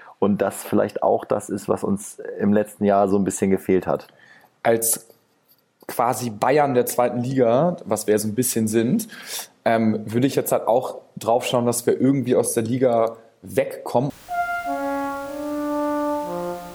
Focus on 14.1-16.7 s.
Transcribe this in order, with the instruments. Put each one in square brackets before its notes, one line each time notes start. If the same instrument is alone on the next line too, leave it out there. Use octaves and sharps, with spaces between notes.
[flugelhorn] F5
C#4
D4
F3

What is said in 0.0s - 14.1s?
und das vielleicht auch das ist, was uns im letzten Jahr so ein bisschen gefehlt hat. Als quasi Bayern der zweiten Liga, was wir so ein bisschen sind, ähm, würde ich jetzt halt auch drauf schauen, dass wir irgendwie aus der Liga wegkommen